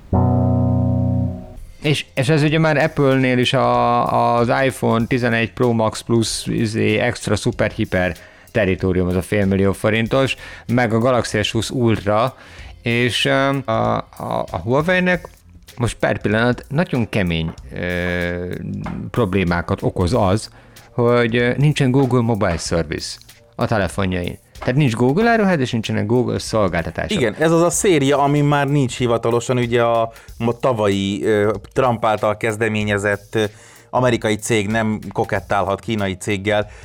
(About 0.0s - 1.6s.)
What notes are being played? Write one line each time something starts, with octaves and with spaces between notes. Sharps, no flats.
F#2 B2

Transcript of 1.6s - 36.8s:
és, és ez ugye már Apple-nél is a, az iPhone 11 Pro Max Plus izé, extra super hiper teritorium, az a félmillió forintos, meg a Galaxy S20 Ultra, és a, a, a Huawei-nek most per pillanat nagyon kemény ö, problémákat okoz az, hogy nincsen Google Mobile Service a telefonjain. Tehát nincs Google áruház, és nincsenek Google szolgáltatások. Igen, ez az a széria, ami már nincs hivatalosan, ugye a, a tavalyi Trump által kezdeményezett amerikai cég nem kokettálhat kínai céggel,